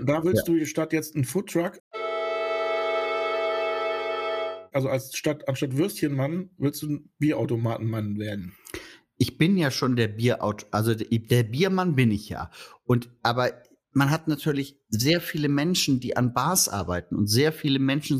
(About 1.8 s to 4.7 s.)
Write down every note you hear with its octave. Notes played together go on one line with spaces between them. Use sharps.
F#2 G#4 A4 E5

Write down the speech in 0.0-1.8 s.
da willst du statt jetzt ein Foodtruck,